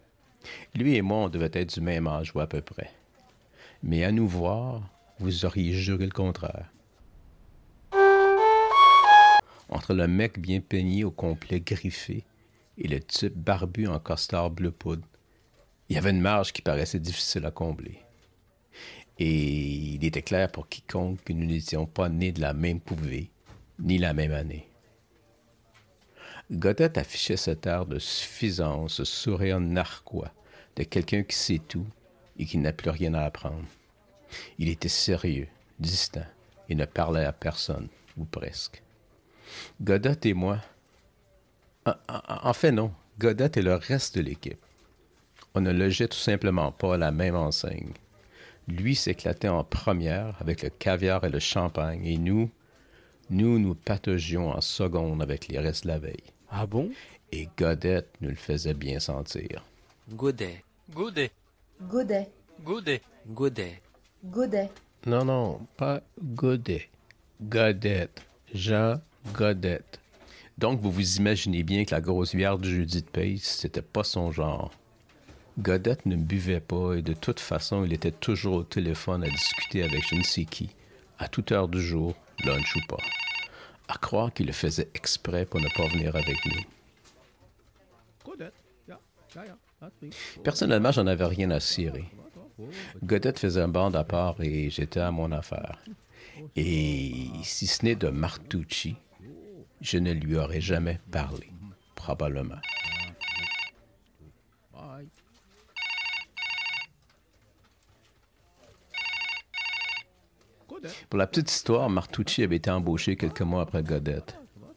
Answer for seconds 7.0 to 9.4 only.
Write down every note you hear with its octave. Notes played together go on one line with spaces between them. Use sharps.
G4
A4
C#6
G#5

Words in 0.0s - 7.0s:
Lui et moi, on devait être du même âge ou à peu près. Mais à nous voir, vous auriez juré le contraire.